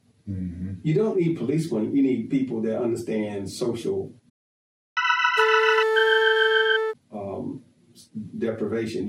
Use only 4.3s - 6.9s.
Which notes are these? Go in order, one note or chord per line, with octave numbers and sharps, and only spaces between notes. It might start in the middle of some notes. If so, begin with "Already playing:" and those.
B5 E6 F#6
A4
G6